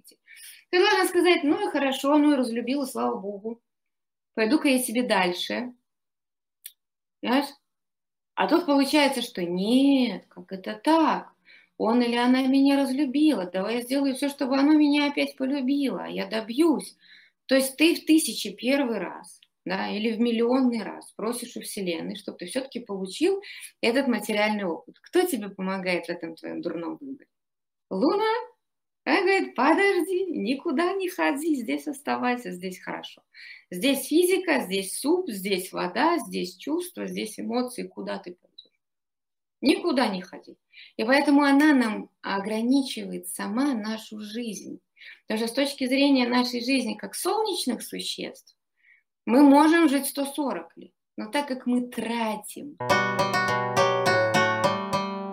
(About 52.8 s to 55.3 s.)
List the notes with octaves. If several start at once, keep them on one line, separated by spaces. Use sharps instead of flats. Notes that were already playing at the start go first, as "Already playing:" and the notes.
Already playing: B2
G3 F#4
G3
F#4
B2
F#3 G4
A2 F#4
A3 F#4
G3
G3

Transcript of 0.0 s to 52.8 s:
идти. Ты должен сказать, ну и хорошо, ну и разлюбила, слава богу. Пойду-ка я себе дальше. Понимаешь? А тут получается, что нет, как это так? он или она меня разлюбила, давай я сделаю все, чтобы оно меня опять полюбило, я добьюсь. То есть ты в тысячи первый раз, да, или в миллионный раз просишь у Вселенной, чтобы ты все-таки получил этот материальный опыт. Кто тебе помогает в этом твоем дурном выборе? Луна? Она говорит, подожди, никуда не ходи, здесь оставайся, здесь хорошо. Здесь физика, здесь суп, здесь вода, здесь чувства, здесь эмоции, куда ты пойдешь. Никуда не ходи. И поэтому она нам ограничивает сама нашу жизнь. Даже с точки зрения нашей жизни как солнечных существ, мы можем жить 140 лет. Но так как мы тратим